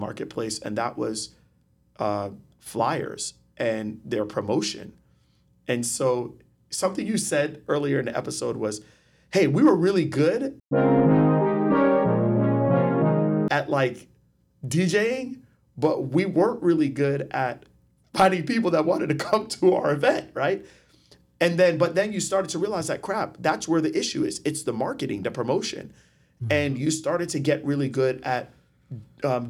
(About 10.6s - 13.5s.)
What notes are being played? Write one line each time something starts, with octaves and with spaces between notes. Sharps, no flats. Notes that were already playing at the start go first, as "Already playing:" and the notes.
C#3 G#3 C4 F4 A#4
D#3 G#3 C4 D#4
G#3 D#4 G4
G3 C#4 G4 A#4 C#5
A#2 F3 G#3
A#2 G#3 C#4
C3 F3 A#3 C#4 F4
D#3 G#3 D#4